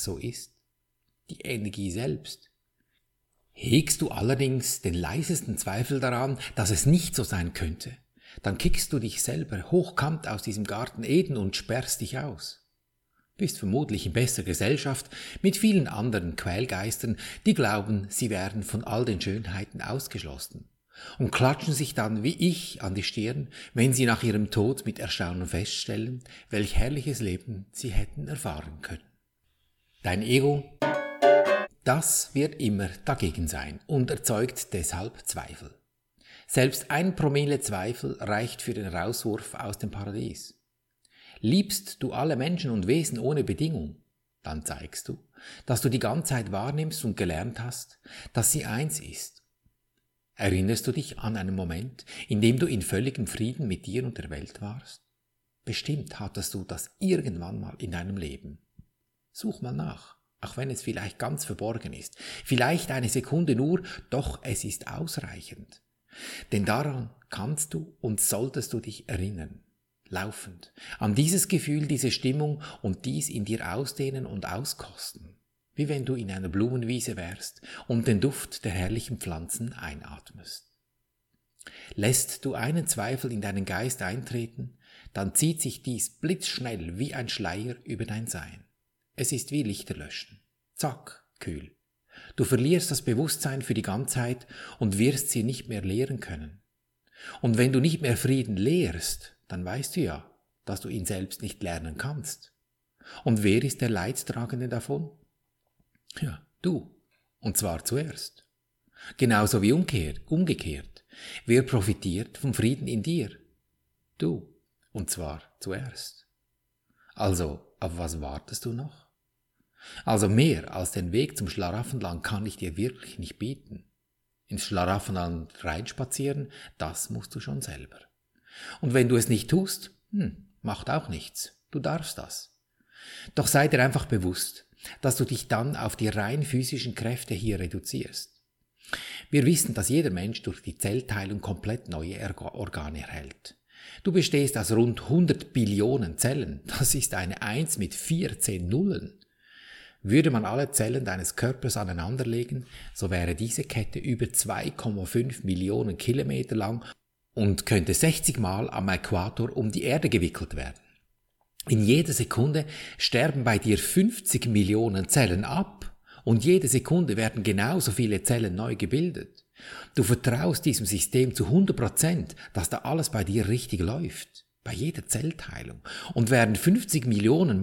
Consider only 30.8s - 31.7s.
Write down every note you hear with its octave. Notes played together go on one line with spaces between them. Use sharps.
D3 F#3 G#3 B3 D4 D#4
C#5
D3 D4 G4 G#4 D5 F5
G3 G#3 F#4 C5 D5